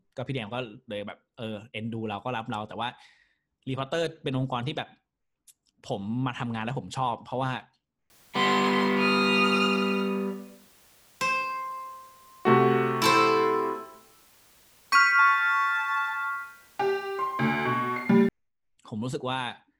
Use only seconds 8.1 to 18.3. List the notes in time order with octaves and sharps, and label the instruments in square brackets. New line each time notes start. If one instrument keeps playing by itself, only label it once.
[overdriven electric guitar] G3 B3 [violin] C6
[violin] D#6 F6
[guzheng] C5
[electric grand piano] C3 A3 F#4
[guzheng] E4 A4 C5
[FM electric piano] C#6 F6 [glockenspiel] G6 B6 D#7
[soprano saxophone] A5
[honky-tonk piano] G4
C6
D2
B2
C7
G3